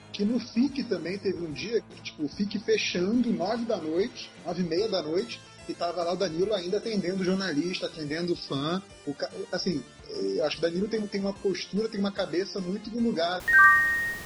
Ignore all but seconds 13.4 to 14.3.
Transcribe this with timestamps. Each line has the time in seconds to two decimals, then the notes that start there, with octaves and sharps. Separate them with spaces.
13.48 A#6
13.53 G6
13.59 D6
13.64 A#6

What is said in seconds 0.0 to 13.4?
que no FIC também teve um dia, que, tipo, o FIC fechando, nove da noite, nove e meia da noite, e tava lá o Danilo ainda atendendo jornalista, atendendo fã. O, assim, acho que o Danilo tem, tem uma postura, tem uma cabeça muito no lugar,